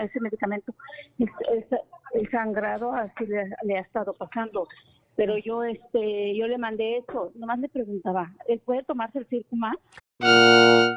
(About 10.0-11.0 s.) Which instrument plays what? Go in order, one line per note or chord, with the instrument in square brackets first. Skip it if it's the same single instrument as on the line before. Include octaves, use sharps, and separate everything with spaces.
[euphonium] A#2 [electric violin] F#5 F6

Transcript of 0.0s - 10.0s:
ese medicamento, el, el, sangrado así le, ha estado pasando. Pero yo, este, yo le mandé eso. Nomás le preguntaba, ¿él puede tomarse el Circumax?